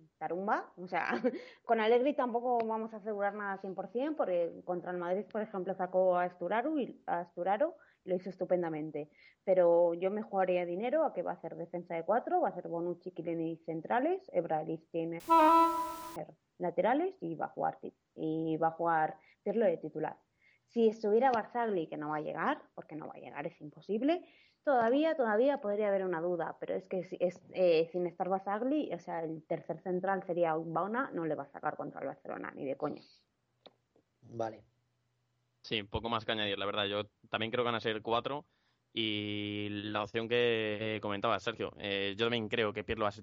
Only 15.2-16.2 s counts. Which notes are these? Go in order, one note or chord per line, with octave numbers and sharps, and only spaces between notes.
E4
D#4
E4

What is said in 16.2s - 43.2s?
laterales y va a jugar y va a jugar Pirlo de titular. Si estuviera Barzagli, que no va a llegar, porque no va a llegar, es imposible, Todavía, todavía podría haber una duda, pero es que es, eh, sin estar Basagli, o sea, el tercer central sería Bauna, no le va a sacar contra el Barcelona, ni de coña. Vale. Sí, poco más que añadir, la verdad. Yo también creo que van a ser cuatro. Y la opción que comentaba Sergio, eh, yo también creo que Pirlo va a ser